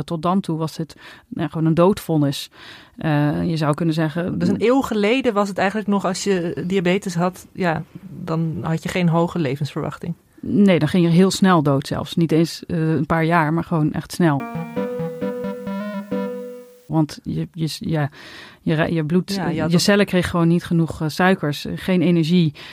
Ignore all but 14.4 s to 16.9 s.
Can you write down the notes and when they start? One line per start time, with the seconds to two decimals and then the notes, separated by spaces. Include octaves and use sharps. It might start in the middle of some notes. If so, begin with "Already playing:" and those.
Already playing: A#3
14.55 E3
14.76 G3 B3
14.99 E3
15.21 G3 B3
15.44 G3
15.67 G3
15.80 G#3
15.94 G3
16.11 G3 B3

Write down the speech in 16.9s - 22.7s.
Want je, je, ja, je, je bloed, ja, je, je cellen kreeg gewoon niet genoeg uh, suikers, geen energie.